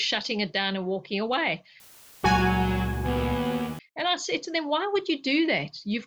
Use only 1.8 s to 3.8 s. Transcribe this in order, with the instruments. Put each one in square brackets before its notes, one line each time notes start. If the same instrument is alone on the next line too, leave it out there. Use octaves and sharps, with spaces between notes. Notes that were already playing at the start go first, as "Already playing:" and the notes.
[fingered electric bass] C#2 A#2 G3 [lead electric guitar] F#3 [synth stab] F#4 G#5
[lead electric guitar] D#2 [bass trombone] B3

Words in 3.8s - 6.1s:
And I said to them, Why would you do that? You've